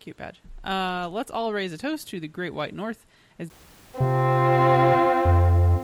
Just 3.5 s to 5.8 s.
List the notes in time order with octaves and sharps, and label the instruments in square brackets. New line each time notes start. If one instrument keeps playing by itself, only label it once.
[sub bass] C3 [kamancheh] C4 F4
[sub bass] F2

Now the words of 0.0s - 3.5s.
cute badge. Uh, let's all raise a toast to the Great White North as